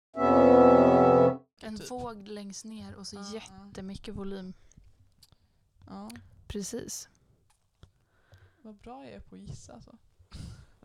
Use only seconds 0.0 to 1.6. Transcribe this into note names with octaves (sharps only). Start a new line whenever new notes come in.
F2 C3 B3 C#4 E5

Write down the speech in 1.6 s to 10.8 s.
En typ. våg längst ner och så Ja, jättemycket volym. Ja, Precis. vad bra jag är på att gissa alltså.